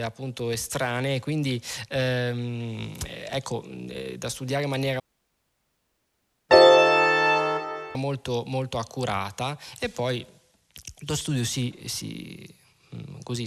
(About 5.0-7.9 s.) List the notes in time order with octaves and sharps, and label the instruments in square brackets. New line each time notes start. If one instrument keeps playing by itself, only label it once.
[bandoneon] D#3 A4 [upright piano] F4 G4 D#5 [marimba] C5 [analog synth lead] A5